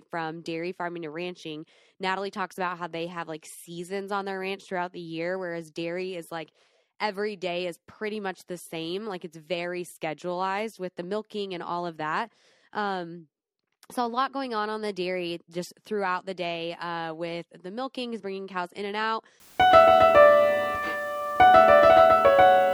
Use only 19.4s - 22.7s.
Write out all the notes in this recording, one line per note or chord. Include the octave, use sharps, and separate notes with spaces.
F#5
E5
F#5
E5
D5
F#5
E5
D5
E5
F#5
E5
E5
C#5
F#5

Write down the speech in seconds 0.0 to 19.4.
from dairy farming to ranching. Natalie talks about how they have like seasons on their ranch throughout the year, whereas dairy is like every day is pretty much the same. Like it's very schedulized with the milking and all of that. Um, so a lot going on on the dairy just throughout the day uh, with the milking is bringing cows in and out